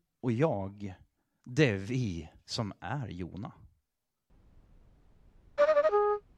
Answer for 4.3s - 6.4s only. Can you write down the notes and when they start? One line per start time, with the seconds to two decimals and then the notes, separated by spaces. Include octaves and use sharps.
5.58 D5
5.66 D#5
5.75 D5
5.83 D#5
5.91 G#4